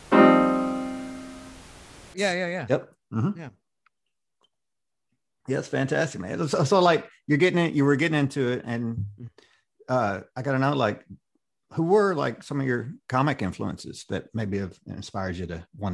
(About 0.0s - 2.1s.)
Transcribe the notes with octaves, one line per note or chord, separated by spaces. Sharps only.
F3 G3 C4 D#4